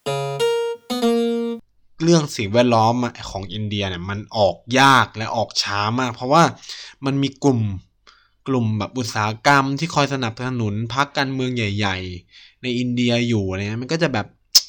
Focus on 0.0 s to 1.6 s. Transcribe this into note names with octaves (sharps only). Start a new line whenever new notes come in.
C#3
A#4
B3
A#3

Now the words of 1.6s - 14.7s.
เรื่องสิ่งแวดล้อมของอินเดียเนี่ยมันออกยากและออกช้ามาก เพราะว่ามันมีกลุ่มกลุ่มแบบอุตสาหกรรมที่คอยสนับสนุนพรรคการเมืองใหญ่ๆ ในอินเดียอยู่เงี้ยมันก็จะแบบ